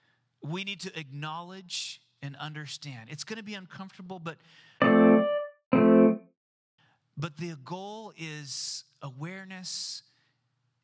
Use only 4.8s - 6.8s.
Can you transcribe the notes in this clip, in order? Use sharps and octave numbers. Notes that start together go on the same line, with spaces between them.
F3 A3 C4 D5
F3 A3 C4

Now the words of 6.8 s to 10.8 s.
but the goal is awareness